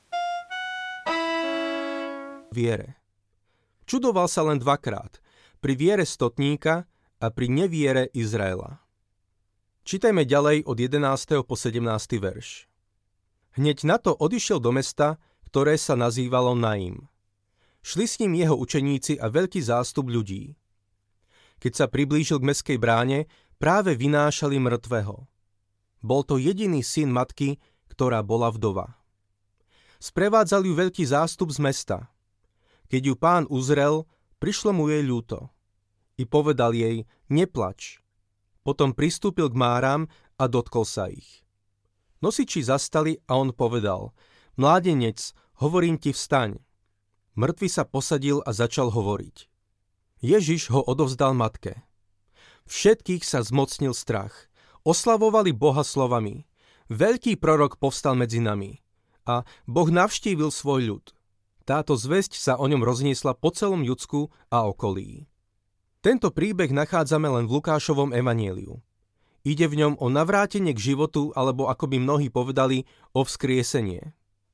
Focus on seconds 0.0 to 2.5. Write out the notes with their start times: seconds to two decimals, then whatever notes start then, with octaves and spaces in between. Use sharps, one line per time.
0.13 F5
0.51 F#5
1.06 E4 B5
1.43 C#4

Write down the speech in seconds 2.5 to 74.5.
viere. Čudoval sa len dvakrát, pri viere stotníka a pri neviere Izraela. Čítajme ďalej od 11. po 17. verš. Hneď na to odišiel do mesta, ktoré sa nazývalo Naim. Šli s ním jeho učeníci a veľký zástup ľudí. Keď sa priblížil k meskej bráne, práve vynášali mŕtvého. Bol to jediný syn matky, ktorá bola vdova. Sprevádzal ju veľký zástup z mesta. Keď ju pán uzrel, prišlo mu jej ľúto. I povedal jej, neplač, potom pristúpil k máram a dotkol sa ich. Nosiči zastali a on povedal, mládenec, hovorím ti vstaň. Mŕtvy sa posadil a začal hovoriť. Ježiš ho odovzdal matke. Všetkých sa zmocnil strach. Oslavovali Boha slovami. Veľký prorok povstal medzi nami. A Boh navštívil svoj ľud. Táto zväzť sa o ňom rozniesla po celom Judsku a okolí. Tento príbeh nachádzame len v Lukášovom evanieliu. Ide v ňom o navrátenie k životu, alebo ako by mnohí povedali, o vzkriesenie.